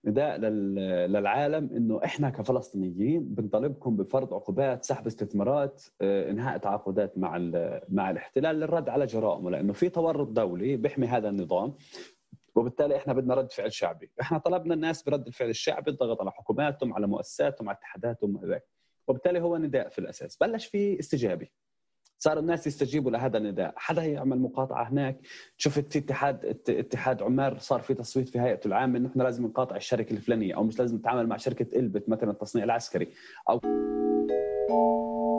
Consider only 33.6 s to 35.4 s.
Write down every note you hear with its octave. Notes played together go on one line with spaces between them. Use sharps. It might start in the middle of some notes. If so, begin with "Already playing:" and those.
A#3 D4 E4 G#4 F#5
G#4 B4 D#5 F#5
A#3 A4 D5 F5 G5 A5